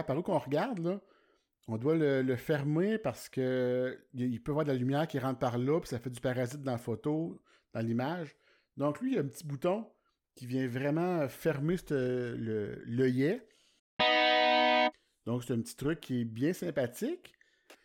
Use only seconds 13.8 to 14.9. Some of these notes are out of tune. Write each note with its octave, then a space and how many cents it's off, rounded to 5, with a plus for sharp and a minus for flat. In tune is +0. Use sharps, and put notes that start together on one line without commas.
B3 +0 D#4 +0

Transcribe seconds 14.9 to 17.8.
Donc c'est un petit truc qui est bien sympathique.